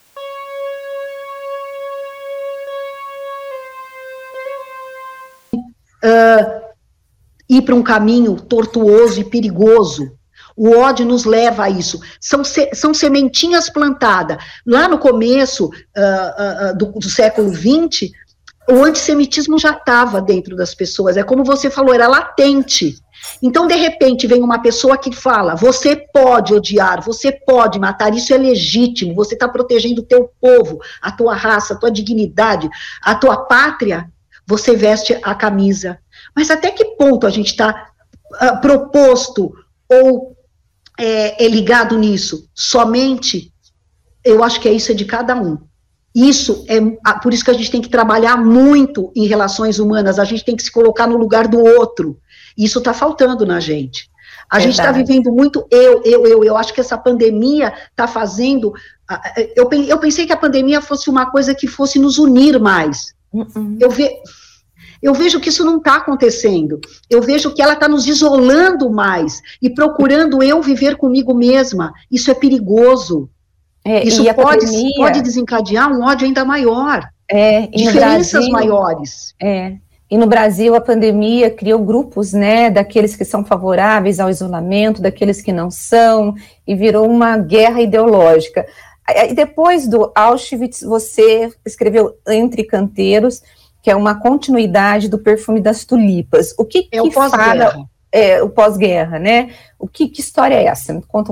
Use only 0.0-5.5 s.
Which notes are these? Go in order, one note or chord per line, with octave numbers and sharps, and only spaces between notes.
C#5
C#5
C5
C5
C#5
C5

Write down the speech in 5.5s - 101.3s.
uh, ir para um caminho tortuoso e perigoso. O ódio nos leva a isso. São, se, são sementinhas plantadas. Lá no começo uh, uh, do, do século XX, o antissemitismo já estava dentro das pessoas, é como você falou, era latente. Então, de repente, vem uma pessoa que fala: você pode odiar, você pode matar, isso é legítimo, você está protegendo o teu povo, a tua raça, a tua dignidade, a tua pátria. Você veste a camisa. Mas até que ponto a gente está uh, proposto ou é, é ligado nisso? Somente, eu acho que é isso é de cada um. Isso é por isso que a gente tem que trabalhar muito em relações humanas, a gente tem que se colocar no lugar do outro. Isso está faltando na gente. A Verdade. gente está vivendo muito eu, eu, eu. Eu acho que essa pandemia está fazendo. Eu, eu pensei que a pandemia fosse uma coisa que fosse nos unir mais. Uhum. Eu, eu vejo que isso não está acontecendo. Eu vejo que ela está nos isolando mais e procurando eu viver comigo mesma. Isso é perigoso. É, Isso pode, pandemia, pode desencadear um ódio ainda maior. É, diferenças Brasil, maiores. É. E no Brasil a pandemia criou grupos, né, daqueles que são favoráveis ao isolamento, daqueles que não são, e virou uma guerra ideológica. E depois do Auschwitz, você escreveu Entre Canteiros, que é uma continuidade do Perfume das Tulipas. O que, é que o fala é, o pós-guerra, né? O que, que, história é essa? Conta